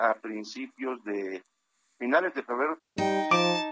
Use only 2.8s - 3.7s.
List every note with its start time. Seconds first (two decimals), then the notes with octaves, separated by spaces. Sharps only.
2.98 G3 D#4 G5
3.31 F3 A5 D6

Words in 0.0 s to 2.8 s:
a principios de finales de febrero,